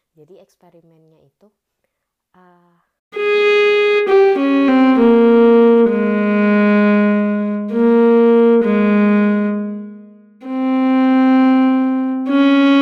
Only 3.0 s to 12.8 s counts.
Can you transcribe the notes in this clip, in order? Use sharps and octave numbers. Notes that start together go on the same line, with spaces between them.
G#4
G4
C#4
C4
A#3
G#3
A#3
G#3
C4
C#4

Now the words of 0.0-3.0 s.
jadi eksperimennya itu uh,